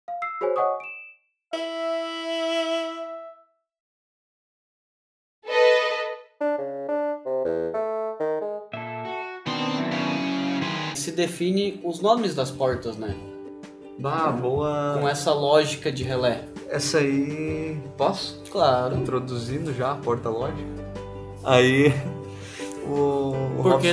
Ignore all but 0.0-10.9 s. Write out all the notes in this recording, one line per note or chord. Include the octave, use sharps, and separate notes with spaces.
F5
E6 C7
F#4 G#4 C5 C#5 G#5
C#5 D#5 F#5 G#5 C#6 D#6
D7 E7
E4 E5
A4 B4 D#5
D4
C#3
D4
C3
E2
A3
D#3
G#3
A#2 A4 E5
F#4
B2 D#3 B3 C4 D4 C6
F#3 E4
C#3
D#3 G#4 B4 C6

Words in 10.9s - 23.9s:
se define os nomes das portas, né? Bah, boa. Com essa lógica de relé. Essa aí. Posso? Claro. Introduzindo já a porta lógica. Aí. O. o Porque